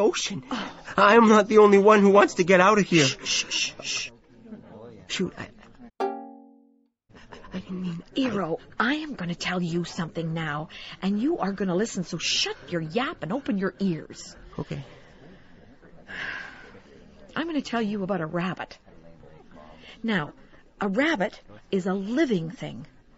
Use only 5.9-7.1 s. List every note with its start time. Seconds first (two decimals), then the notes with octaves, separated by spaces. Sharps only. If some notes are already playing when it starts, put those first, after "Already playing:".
6.00 A#3 C#4 G4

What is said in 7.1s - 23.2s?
I didn't mean. Eero, I am going to tell you something now, and you are going to listen, so shut your yap and open your ears. Okay. I'm going to tell you about a rabbit. Now, a rabbit is a living thing